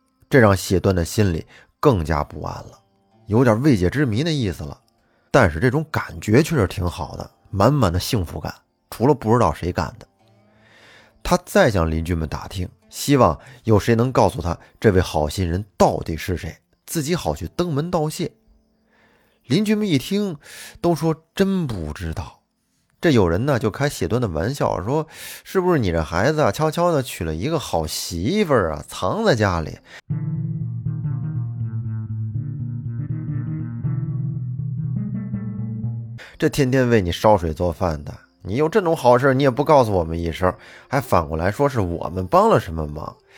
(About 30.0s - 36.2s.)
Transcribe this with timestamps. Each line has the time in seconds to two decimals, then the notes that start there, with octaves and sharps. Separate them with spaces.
30.10 A#2 D3 E3
30.36 A#2
30.60 A#2
30.86 A#2 D#3
31.04 D3
31.10 A#2
31.23 D#3
31.35 A#2
31.60 A2
31.85 A2
32.09 A2
32.34 A#2 D3
32.59 A#2
32.85 A#2
32.99 D3
33.09 A#2 D#3
33.28 D3
33.34 A#2
33.47 D#3
33.59 A#2
33.84 B2 D3 E3
34.09 B2
34.34 B2
34.58 B2 D#3
34.78 D#3
34.84 B2
34.96 F#3 G#3
35.08 B2
35.14 G3 A3
35.33 A#2 G3 A3
35.58 A#2
35.83 A#2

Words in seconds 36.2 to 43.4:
这天天为你烧水做饭的。你有这种好事，你也不告诉我们一声，还反过来说是我们帮了什么忙？